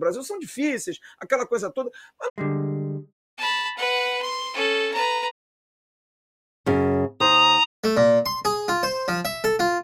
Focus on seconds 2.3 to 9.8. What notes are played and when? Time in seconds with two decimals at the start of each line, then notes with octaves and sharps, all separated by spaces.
2.38 D3 G3 G#3
3.38 A5 B5
3.77 B4 F#5
4.22 C6
4.53 C#4 A4
4.94 B4 A#5
6.66 F#2 C#3
7.20 D#2 C5 A#5 D#6
7.84 A3
7.97 A#2
8.26 C6
8.45 G#4
8.68 F4
8.83 C5
9.08 F3
9.25 E5
9.44 A4
9.59 F4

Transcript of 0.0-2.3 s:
Brasil são difíceis, aquela coisa toda, mas